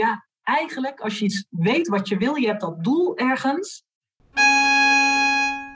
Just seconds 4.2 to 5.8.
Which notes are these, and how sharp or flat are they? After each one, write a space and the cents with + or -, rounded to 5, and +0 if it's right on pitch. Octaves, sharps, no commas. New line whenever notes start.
C#4 -15 G#5 +0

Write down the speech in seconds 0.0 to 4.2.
Ja, eigenlijk als je iets weet wat je wil, je hebt dat doel ergens,